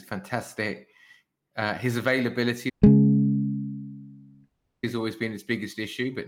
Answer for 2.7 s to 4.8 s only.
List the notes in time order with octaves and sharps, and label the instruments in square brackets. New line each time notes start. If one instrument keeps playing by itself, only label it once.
[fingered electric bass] C#3 G#3